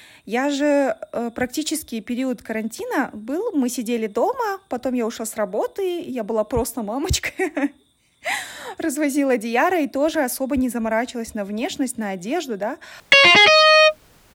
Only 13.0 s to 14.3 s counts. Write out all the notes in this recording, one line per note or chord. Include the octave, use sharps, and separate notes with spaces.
C#5
F4
G#4
D#5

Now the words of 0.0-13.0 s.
я же э, практически период карантина был, мы сидели дома, потом я ушла с работы, я была просто мамочкой, развозила Диара и тоже особо не заморачивалась на внешность, на одежду, да.